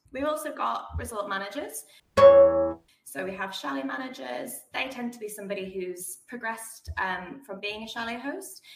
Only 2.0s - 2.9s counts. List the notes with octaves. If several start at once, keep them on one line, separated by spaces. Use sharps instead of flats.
E2 E3 C#5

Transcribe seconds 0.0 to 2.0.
We've also got resort managers.